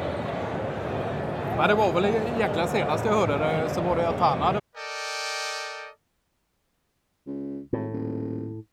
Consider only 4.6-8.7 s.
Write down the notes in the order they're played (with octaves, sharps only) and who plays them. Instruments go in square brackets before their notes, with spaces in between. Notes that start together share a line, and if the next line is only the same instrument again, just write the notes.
[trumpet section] A4 A#4 D5 D#5 G5
[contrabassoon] C#2
[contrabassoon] G#1 [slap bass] A2
[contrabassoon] D#1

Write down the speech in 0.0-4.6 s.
Men det var väl egentligen senast jag hörde det så var det att han hade